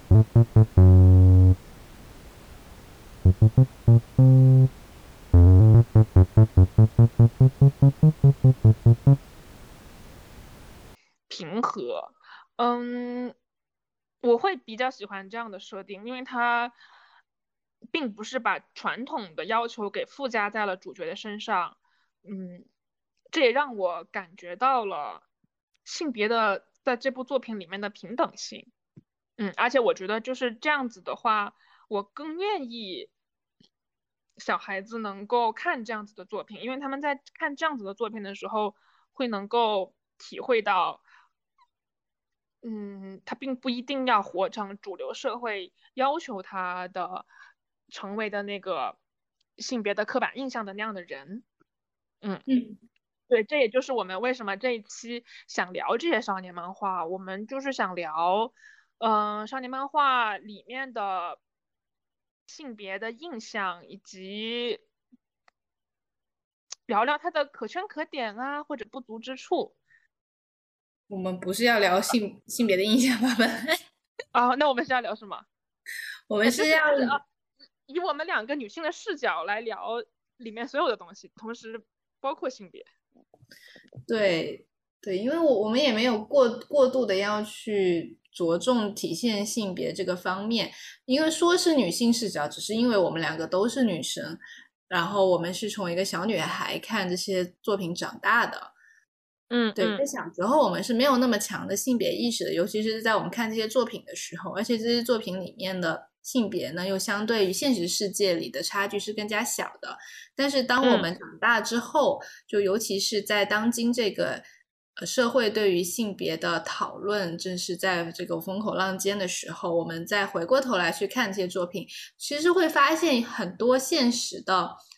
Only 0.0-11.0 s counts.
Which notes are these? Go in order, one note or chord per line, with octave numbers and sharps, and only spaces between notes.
F#2
A2
A#2
A2
F#2
F#2
A2
C3
A#2
C3
F2
F#2
A2
A#2
A2
F#2
A2
F#2
A2
A#2
A#2
C3
C#3
C#3
D#3
C#3
C3
A2
A#2
C#3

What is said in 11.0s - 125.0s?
平和。嗯，我会比较喜欢这样的设定，因为他并不是把传统的要求给附加在了主角的身上。嗯。这也让我感觉到了性别的在这部作品里面的平等性，嗯，而且我觉得就是这样子的话，我更愿意小孩子能够看这样子的作品，因为他们在看这样子的作品的时候，会能够体会到，嗯，他并不一定要活成主流社会要求他的成为的那个性别的刻板印象的那样的人，嗯。嗯。对，这也就是我们为什么这一期想聊这些少年漫画。我们就是想聊，嗯，少年漫画里面的性别的印象，以及聊聊它的可圈可点啊，或者不足之处。我们不是要聊性性别的印象吧？啊，那我们是要聊什么？我们是要以我们两个女性的视角来聊里面所有的东西，同时包括性别。对对，因为我我们也没有过过度的要去着重体现性别这个方面，因为说是女性视角，只是因为我们两个都是女生，然后我们是从一个小女孩看这些作品长大的，嗯，对，在小时候我们是没有那么强的性别意识的，尤其是在我们看这些作品的时候，而且这些作品里面的。性别呢，又相对于现实世界里的差距是更加小的。但是当我们长大之后，就尤其是在当今这个呃社会对于性别的讨论正是在这个风口浪尖的时候，我们再回过头来去看这些作品，其实会发现很多现实的